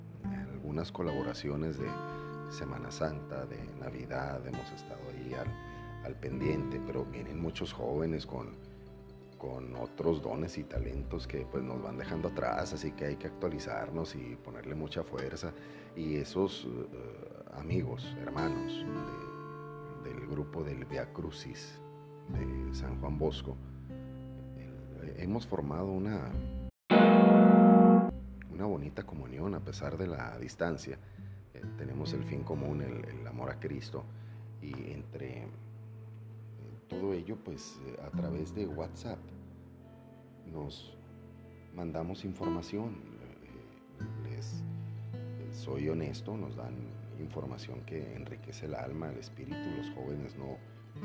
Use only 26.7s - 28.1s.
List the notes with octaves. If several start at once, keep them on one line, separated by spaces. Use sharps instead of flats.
F#3 G#3 A#3 B4 D#5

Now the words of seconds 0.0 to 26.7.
algunas colaboraciones de Semana Santa, de Navidad, hemos estado ahí al pendiente, pero vienen muchos jóvenes con, con otros dones y talentos que pues nos van dejando atrás, así que hay que actualizarnos y ponerle mucha fuerza. Y esos eh, amigos, hermanos del grupo del Via Crucis de San Juan Bosco, hemos formado una,